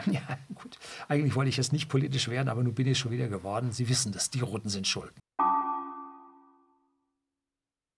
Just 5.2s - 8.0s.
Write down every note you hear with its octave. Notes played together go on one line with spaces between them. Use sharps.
C#4 F4 A5 D6 D#6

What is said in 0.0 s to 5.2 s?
Ja, gut. Eigentlich wollte ich jetzt nicht politisch werden, aber nun bin ich schon wieder geworden. Sie wissen das, die Roten sind schuld.